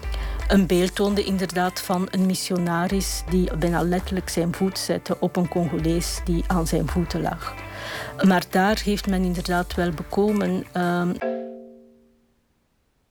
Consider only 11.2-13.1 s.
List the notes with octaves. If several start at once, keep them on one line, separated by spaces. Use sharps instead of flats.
A#3 G4 A4 C5 E5 F5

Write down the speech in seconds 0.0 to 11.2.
een beeld toonde inderdaad van een missionaris die bijna letterlijk zijn voet zette op een Congolees die aan zijn voeten lag. Maar daar heeft men inderdaad wel bekomen uh,